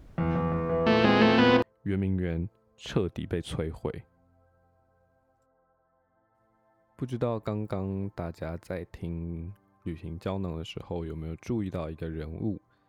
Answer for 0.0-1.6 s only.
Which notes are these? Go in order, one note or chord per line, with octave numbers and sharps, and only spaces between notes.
E2
E2
E2
E3
A#2 A3
G#3 C4
A3 C4
A#2 B3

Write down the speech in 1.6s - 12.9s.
圆明园彻底被摧毁。不知道刚刚大家在听旅行胶囊的时候，有没有注意到一个人物，